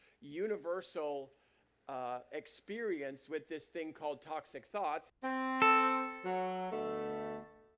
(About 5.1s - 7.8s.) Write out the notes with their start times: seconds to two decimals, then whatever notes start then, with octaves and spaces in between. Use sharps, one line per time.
5.23 C4
5.62 A4
6.25 F#3
6.72 D2 B2 A3